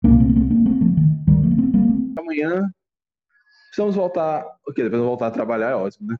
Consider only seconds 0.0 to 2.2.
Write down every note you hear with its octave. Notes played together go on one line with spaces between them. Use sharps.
C2 A#2 A#3 D4
A3 C4
A#3
A3 C4
A#3 D4
A3 C4
F3 A3
D#3
D2 D3 D#3 G3
F3 A3
A#3
A3 C4
G3 A#3
A3 C4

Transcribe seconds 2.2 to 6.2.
Amanhã precisamos voltar. Ok, depois voltar a trabalhar, é ótimo, né?